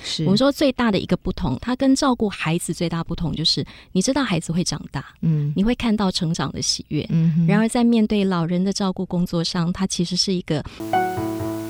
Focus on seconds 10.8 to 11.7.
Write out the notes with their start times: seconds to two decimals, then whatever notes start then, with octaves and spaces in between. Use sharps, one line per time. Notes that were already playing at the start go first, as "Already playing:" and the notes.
Already playing: A2
10.93 F#3 F#5
11.17 A2
11.39 A2